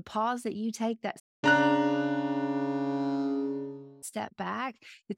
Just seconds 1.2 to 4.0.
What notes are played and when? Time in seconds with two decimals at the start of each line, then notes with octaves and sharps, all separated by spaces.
1.44 C#3 D4 A#5 F#6